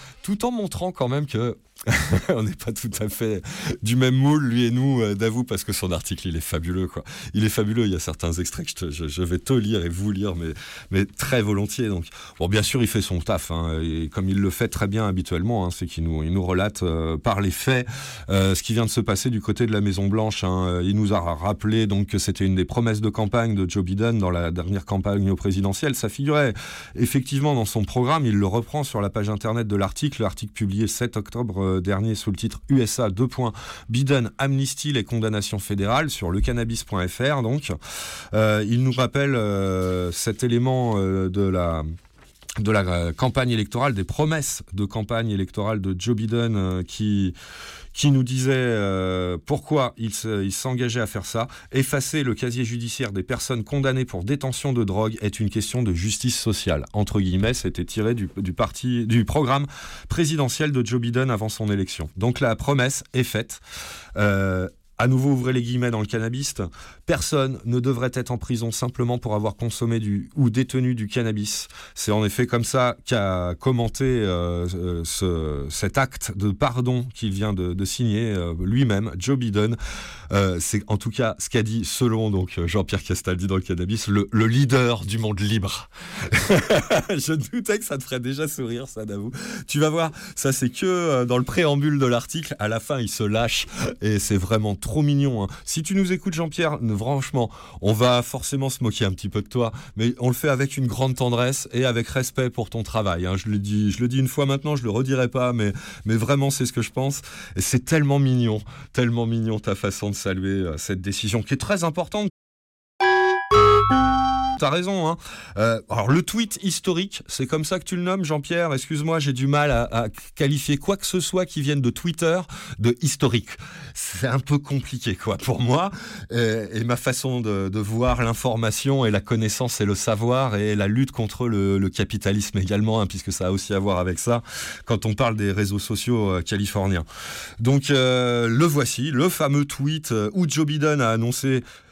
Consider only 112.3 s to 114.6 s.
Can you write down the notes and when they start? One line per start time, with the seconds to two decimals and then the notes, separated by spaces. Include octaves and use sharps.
113.01 F#4 G5 B5 G#6
113.51 A#1 G#2 G#4 C#6 E6
113.90 A1 C4 G5 F#6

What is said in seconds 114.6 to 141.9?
T'as raison. Hein. Euh, alors le tweet historique, c'est comme ça que tu le nommes, Jean-Pierre? Excuse-moi, j'ai du mal à, qualifier quoi que ce soit qui vienne de Twitter de historique. C'est un peu compliqué, quoi, pour moi. Et, et façon de, voir l'information et la connaissance et le savoir et la lutte contre le, le capitalisme également, hein, puisque ça a aussi à voir avec ça quand on parle des réseaux sociaux euh, californiens. Donc euh, le voici, le fameux tweet euh, où Joe Biden a annoncé